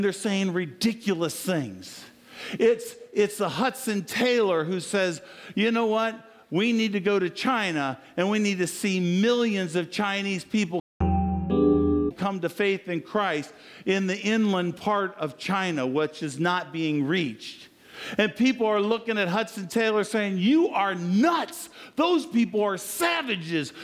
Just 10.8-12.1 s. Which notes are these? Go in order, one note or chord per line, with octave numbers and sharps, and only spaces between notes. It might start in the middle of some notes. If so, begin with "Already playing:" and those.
E2 F#3 G5
G3 B3 D4 G#4